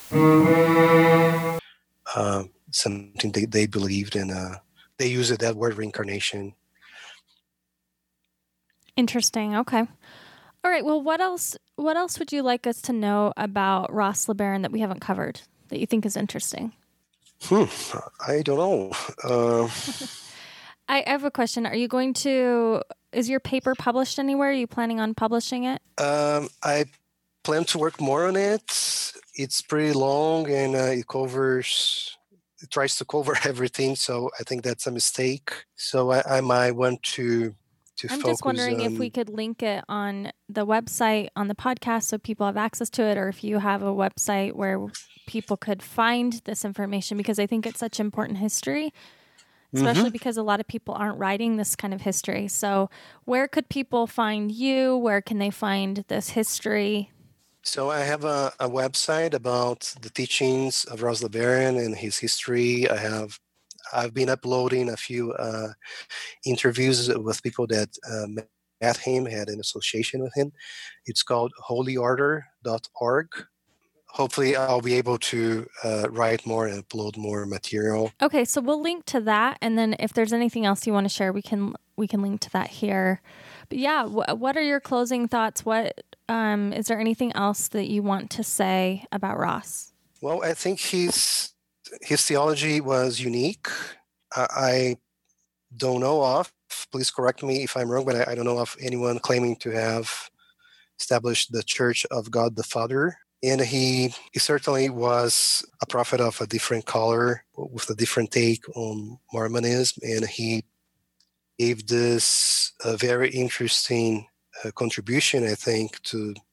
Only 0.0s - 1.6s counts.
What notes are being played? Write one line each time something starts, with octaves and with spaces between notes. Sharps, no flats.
D#3
E3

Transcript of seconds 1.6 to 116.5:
uh, something they, they believed in. Uh, they used that word reincarnation. Interesting. Okay. All right. Well, what else? What else would you like us to know about Ross LeBaron that we haven't covered that you think is interesting? Hmm. I don't know. Uh... I have a question. Are you going to? Is your paper published anywhere? Are you planning on publishing it? Um, I plan to work more on it. It's pretty long and uh, it covers. It tries to cover everything, so I think that's a mistake. So I, I might want to to I'm focus just wondering on... if we could link it on the website on the podcast so people have access to it, or if you have a website where people could find this information because I think it's such important history, especially mm-hmm. because a lot of people aren't writing this kind of history. So, where could people find you? Where can they find this history? So I have a, a website about the teachings of Ross LeBaron and his history. I have I've been uploading a few uh, interviews with people that uh, met him, had an association with him. It's called holyorder.org. Hopefully, I'll be able to uh, write more and upload more material. Okay, so we'll link to that, and then if there's anything else you want to share, we can we can link to that here. But yeah, what are your closing thoughts? What um, is there anything else that you want to say about Ross? Well, I think his his theology was unique. I don't know of, please correct me if I'm wrong, but I, I don't know of anyone claiming to have established the Church of God the Father. And he, he certainly was a prophet of a different color with a different take on Mormonism. And he gave this a very interesting uh, contribution, I think, to